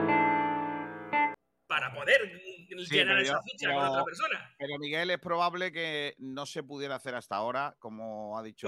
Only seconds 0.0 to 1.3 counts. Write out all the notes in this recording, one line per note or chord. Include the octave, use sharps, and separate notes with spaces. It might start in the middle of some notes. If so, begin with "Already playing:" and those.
Already playing: G#2 E3 A3 E4
D4
D4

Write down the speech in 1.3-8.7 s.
para poder llenar esa yo- ficha pero- con otra persona. Pero Miguel, es probable que no se pudiera hacer hasta ahora, como ha dicho.